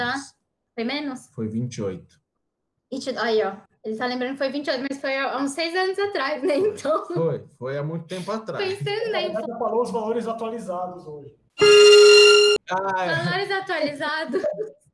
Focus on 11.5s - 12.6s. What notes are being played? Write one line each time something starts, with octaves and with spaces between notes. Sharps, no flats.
G#4 F6